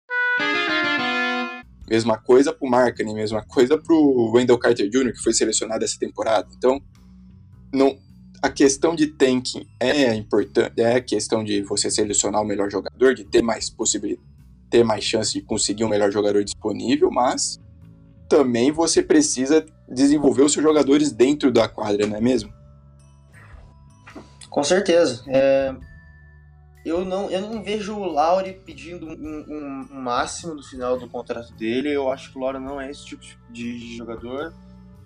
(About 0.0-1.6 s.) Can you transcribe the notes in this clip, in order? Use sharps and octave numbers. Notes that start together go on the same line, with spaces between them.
B4
D4 G#4
F4
D#4 F4
D4
B3 F4